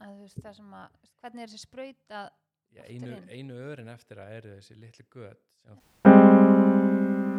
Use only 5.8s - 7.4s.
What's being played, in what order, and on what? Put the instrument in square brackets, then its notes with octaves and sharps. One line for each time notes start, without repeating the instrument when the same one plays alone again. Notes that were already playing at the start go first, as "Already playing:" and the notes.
[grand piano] G3 G#3 C4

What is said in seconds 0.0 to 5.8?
Að, veist, það sem að, hvernig er þessi sprauta? já, Aftur einu, einu örin eftir að eru þessi litli gött sem Já.